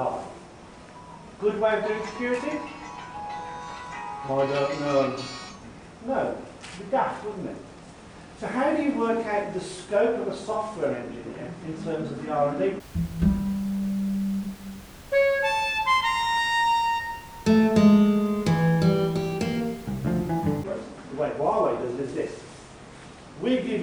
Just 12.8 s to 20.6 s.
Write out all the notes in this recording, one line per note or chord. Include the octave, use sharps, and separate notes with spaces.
E3
G3
C#5
A5
C6
A#5
A3
G#3
E3
G3
G4
A#3
C2
D2 F3
E3
G2 D3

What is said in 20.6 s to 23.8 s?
process? The way Huawei does is this. We give